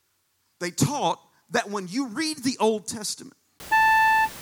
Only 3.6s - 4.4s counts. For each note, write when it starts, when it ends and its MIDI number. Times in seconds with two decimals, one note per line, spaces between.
3.72 4.24 81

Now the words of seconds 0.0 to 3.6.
they taught that when you read the Old Testament,